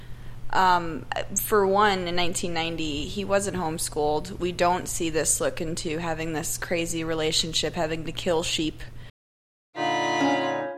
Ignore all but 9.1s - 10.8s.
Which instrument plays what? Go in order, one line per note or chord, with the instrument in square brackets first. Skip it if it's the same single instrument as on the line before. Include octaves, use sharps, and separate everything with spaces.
[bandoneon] A#2 D3 D#4 [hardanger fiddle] F4 B5
[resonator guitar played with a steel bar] C#4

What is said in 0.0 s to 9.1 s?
Um, for one, in 1990, he wasn't homeschooled. We don't see this look into having this crazy relationship, having to kill sheep.